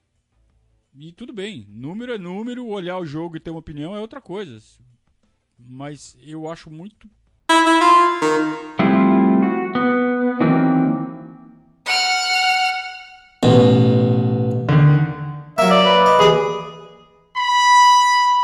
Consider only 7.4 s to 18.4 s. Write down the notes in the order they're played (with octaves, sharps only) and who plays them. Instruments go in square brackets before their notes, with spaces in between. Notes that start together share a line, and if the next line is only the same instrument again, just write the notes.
[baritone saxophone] E4
E4
F4
D#3
[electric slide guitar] F3 G3 A3 C4 E4 F4
F#4
B3
D#3 E3 F#3 A#3 C4
[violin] F#5 F6
[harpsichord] A1 B2
[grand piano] D3 D#3
[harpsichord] F#3 A#3 [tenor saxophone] E5
[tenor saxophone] D5
[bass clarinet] B4
[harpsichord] D#5
[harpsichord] D#2 B5 [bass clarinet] E3 [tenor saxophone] G#4
[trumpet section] B5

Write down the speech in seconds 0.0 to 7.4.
E tudo bem, número é número, olhar o jogo e ter uma opinião é outra coisa. Mas eu acho muito